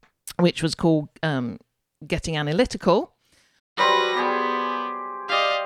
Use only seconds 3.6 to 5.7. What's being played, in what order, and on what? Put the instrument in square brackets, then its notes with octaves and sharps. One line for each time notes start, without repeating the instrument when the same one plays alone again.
[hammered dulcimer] F#3 G3 C5 [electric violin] B4 A#6
[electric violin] B3 [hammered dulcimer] G4 G#4 G#5
[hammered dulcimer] G4 D5 [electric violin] D#5 F5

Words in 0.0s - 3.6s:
which was called um, Getting Analytical.